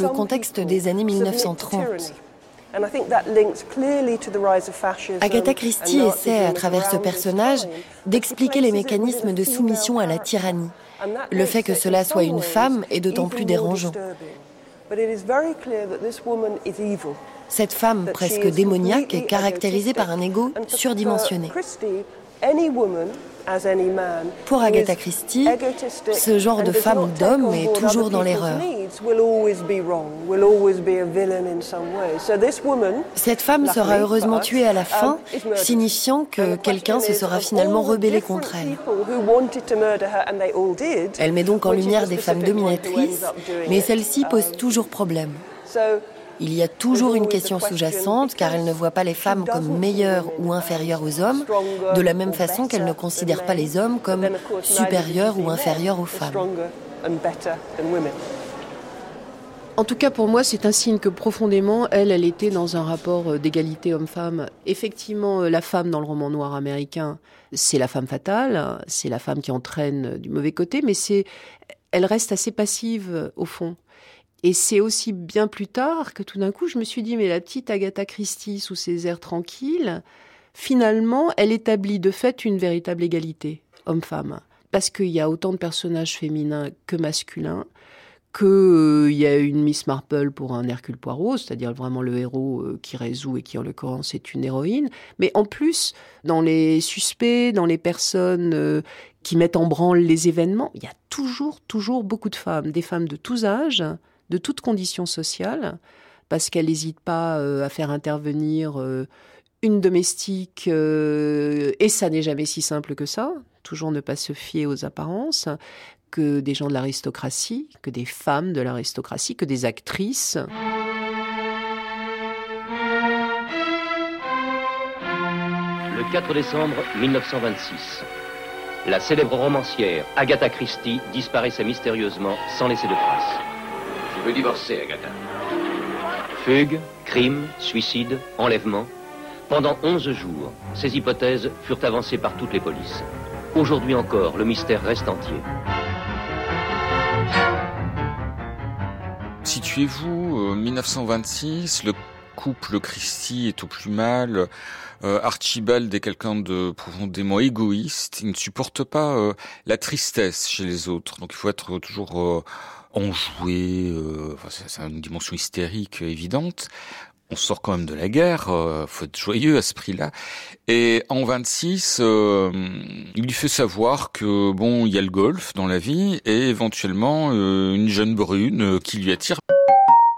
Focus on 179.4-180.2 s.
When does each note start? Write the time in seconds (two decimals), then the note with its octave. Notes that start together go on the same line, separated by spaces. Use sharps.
179.49 C#5
179.68 G5
179.88 A#5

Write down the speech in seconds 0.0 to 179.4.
le contexte des années 1930. Agatha Christie essaie, à travers ce personnage, d'expliquer les mécanismes de soumission à la tyrannie. Le fait que cela soit une femme est d'autant plus dérangeant. Cette femme presque démoniaque est caractérisée par un ego surdimensionné. Pour Agatha Christie, ce genre de femme ou d'homme est toujours dans l'erreur. Cette femme sera heureusement tuée à la fin, signifiant que quelqu'un se sera finalement rebellé contre elle. Elle met donc en lumière des femmes dominatrices, mais celle-ci pose toujours problème. Il y a toujours une question sous-jacente car elle ne voit pas les femmes comme meilleures ou inférieures aux hommes, de la même façon qu'elle ne considère pas les hommes comme supérieurs ou inférieurs aux femmes. En tout cas, pour moi, c'est un signe que profondément, elle, elle était dans un rapport euh, d'égalité homme-femme. Effectivement, euh, la femme dans le roman noir américain, c'est la femme fatale, c'est la femme qui entraîne du mauvais côté, mais c'est, elle reste assez passive euh, au fond. Et c'est aussi bien plus tard que tout d'un coup, je me suis dit, mais la petite Agatha Christie, sous ses airs tranquilles, finalement, elle établit de fait une véritable égalité homme-femme. Parce qu'il y a autant de personnages féminins que masculins, qu'il euh, y a une Miss Marple pour un Hercule Poirot, c'est-à-dire vraiment le héros euh, qui résout et qui en l'occurrence est une héroïne. Mais en plus, dans les suspects, dans les personnes euh, qui mettent en branle les événements, il y a toujours, toujours beaucoup de femmes, des femmes de tous âges, de toutes conditions sociales, parce qu'elle n'hésite pas euh, à faire intervenir euh, une domestique, euh, et ça n'est jamais si simple que ça, toujours ne pas se fier aux apparences, que des gens de l'aristocratie, que des femmes de l'aristocratie, que des actrices. Le 4 décembre 1926, la célèbre romancière Agatha Christie disparaissait mystérieusement sans laisser de traces veux divorcer, Agatha. Fugue, crime, suicide, enlèvement. Pendant 11 jours, ces hypothèses furent avancées par toutes les polices. Aujourd'hui encore, le mystère reste entier. Situez-vous, 1926, euh, le couple Christie est au plus mal. Euh, Archibald est quelqu'un de profondément égoïste. Il ne supporte pas euh, la tristesse chez les autres. Donc il faut être toujours enjoué, euh, c'est une dimension hystérique évidente. On sort quand même de la guerre, euh, faut être joyeux à ce prix-là. Et en 26, euh, il lui fait savoir que bon, il y a le golf dans la vie et éventuellement euh, une jeune brune qui lui attire,